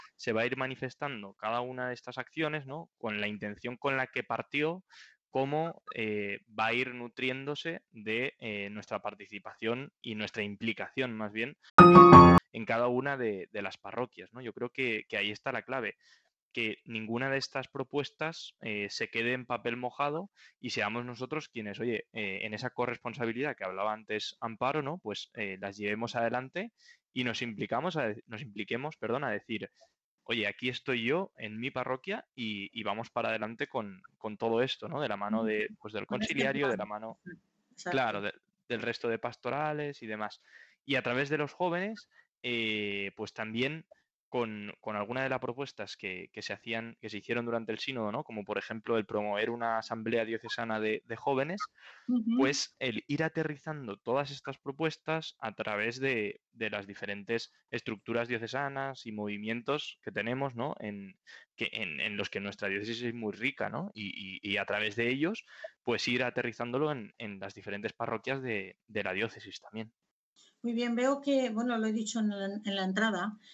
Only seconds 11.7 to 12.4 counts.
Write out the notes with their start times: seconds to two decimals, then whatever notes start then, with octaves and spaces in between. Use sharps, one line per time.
11.78 F3 D#6
11.95 F3 C#6
12.12 F2 C#6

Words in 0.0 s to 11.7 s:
se va a ir manifestando cada una de estas acciones, ¿no? Con la intención con la que partió, cómo eh, va a ir nutriéndose de eh, nuestra participación y nuestra implicación, más bien,